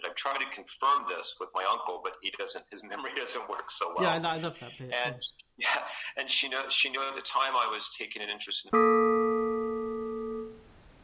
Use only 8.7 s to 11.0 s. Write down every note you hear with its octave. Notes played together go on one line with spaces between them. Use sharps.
A#3 A4 D6 D#6 B6